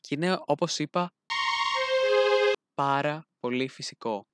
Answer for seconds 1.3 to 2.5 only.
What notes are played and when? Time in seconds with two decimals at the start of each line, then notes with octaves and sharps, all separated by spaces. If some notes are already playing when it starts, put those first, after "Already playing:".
Already playing: A#5 C6 C#6
1.73 C5
2.01 G#4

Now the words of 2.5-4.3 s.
πάρα πολύ φυσικό.